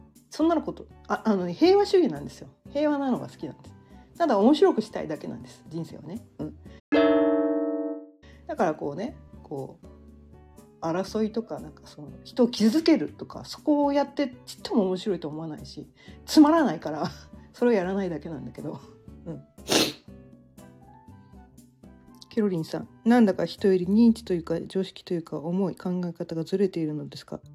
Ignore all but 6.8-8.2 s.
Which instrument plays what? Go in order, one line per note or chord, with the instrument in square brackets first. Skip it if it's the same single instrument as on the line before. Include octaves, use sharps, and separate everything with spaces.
[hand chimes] D4 D#4 A#4 C#5 E5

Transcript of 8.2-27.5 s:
だからこうねこう争いとかなんかその人を傷つけるとかそこをやってちっとも面白いと思わないしつまらないからそれをやらないだけなんだけど、うん、ケロリンさん、なんだか人より認知というか常識というか思い考え方がずれているのですか？